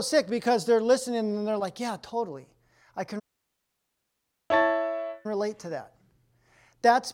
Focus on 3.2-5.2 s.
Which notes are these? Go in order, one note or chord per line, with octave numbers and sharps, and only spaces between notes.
E4 C#5 A5 A6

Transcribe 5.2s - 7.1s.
relate to that. That's